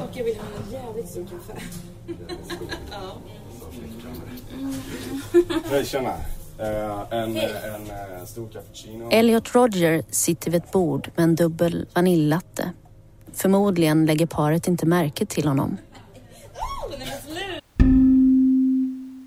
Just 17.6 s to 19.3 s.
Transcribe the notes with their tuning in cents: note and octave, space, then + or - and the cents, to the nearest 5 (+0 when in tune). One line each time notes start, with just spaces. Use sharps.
C4 +0 D#4 +0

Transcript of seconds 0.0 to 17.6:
och jag vill ha en jävligt stor kaffe. ja. Hej, tjena. Eh, en, en eh, stor cappuccino. Elliot Roger sitter vid ett bord med en dubbel vaniljlatte. Förmodligen lägger paret inte märke till honom.